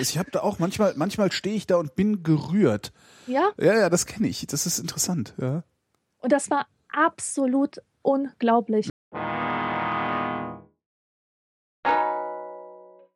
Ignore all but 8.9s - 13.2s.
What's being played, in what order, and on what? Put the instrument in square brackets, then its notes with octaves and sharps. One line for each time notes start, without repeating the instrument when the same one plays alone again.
[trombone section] E2 A#2 D#3 G#3 B3
[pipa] F#3 C#4 D#4 B4